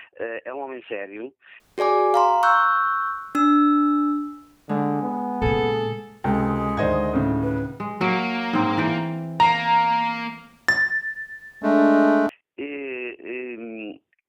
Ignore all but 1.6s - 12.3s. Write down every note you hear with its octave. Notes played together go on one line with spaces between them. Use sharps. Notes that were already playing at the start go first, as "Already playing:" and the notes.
F#4 G#4 D5 G#5 D6
F5 A#5 C6
C#6 E6 F#6 G6
D4 E6
D3 G#3
B3
A#2 C#3 G#4 A4
C#2 C3 G#3 A4 G5
D2 D#3 C5 D5 D#5 G#6
A2 C#3
B4
G#3
F#3 A#3
G#2 C4
E3 G5
A#3 A#5
A6
G#3 A3 D4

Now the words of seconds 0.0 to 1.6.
é um homem sério